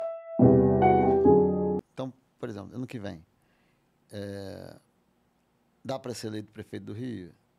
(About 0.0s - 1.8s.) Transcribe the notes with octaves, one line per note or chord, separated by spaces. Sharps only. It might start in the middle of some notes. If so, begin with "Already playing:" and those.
Already playing: E5
E2 C3 E3 G3
F#4 F#5
G4 G5
F2 D3 F#3 G#4 G#5